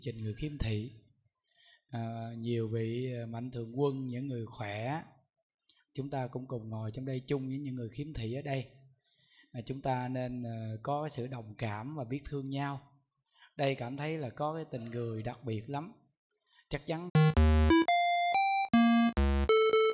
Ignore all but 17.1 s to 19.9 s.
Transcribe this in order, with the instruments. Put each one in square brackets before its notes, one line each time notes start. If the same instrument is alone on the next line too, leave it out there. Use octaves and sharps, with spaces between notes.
[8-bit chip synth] D#3
D#2
E4
F5
G5
A#3
C#2
A4
A4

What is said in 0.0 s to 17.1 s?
trình người khiếm thị. À, nhiều vị mạnh thường quân những người khỏe chúng ta cũng cùng ngồi trong đây chung với những người khiếm thị ở đây. À, chúng ta nên có sự đồng cảm và biết thương nhau đây cảm thấy là có cái tình người đặc biệt lắm. Chắc chắn